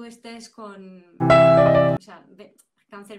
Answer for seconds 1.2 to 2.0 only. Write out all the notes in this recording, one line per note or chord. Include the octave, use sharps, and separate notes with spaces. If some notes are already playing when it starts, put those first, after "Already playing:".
Already playing: C3 E3
E5
D5
D#5
D5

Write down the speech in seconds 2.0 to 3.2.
o sea, Cáncer